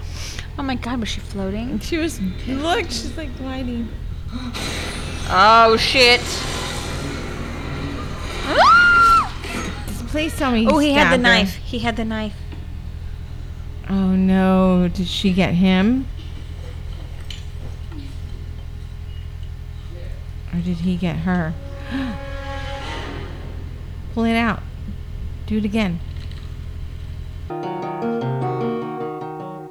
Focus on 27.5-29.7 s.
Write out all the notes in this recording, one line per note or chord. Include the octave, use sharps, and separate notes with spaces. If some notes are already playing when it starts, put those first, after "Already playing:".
Already playing: D#3 F4
F#3
D#3
A#3
C3
D#3 F#4
A#3
D#3
D#3
D#3
F#3